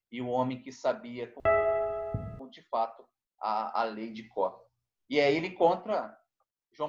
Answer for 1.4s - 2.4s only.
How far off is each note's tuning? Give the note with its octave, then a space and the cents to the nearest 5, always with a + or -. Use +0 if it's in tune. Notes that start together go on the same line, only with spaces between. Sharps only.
G#4 +0 E5 +0